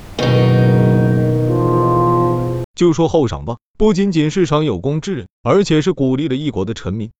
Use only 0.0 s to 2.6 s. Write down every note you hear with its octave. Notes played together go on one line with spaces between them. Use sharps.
F#1 B2 D#3 D#4
E2 F3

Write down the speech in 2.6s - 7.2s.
就说后赏吧，不仅仅是赏有功之人，而且是鼓励了一国的臣民。